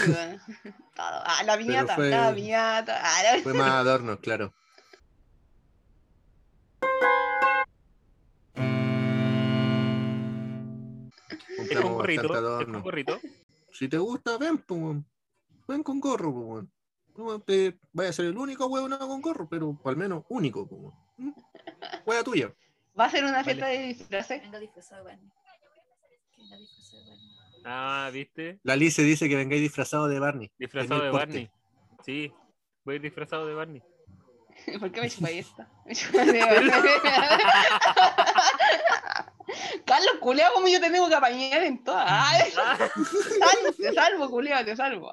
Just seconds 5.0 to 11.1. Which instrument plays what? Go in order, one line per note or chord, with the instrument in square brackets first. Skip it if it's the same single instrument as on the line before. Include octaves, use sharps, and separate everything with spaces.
[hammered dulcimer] C5
B4 C5 G#5
C5
[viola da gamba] A2 C3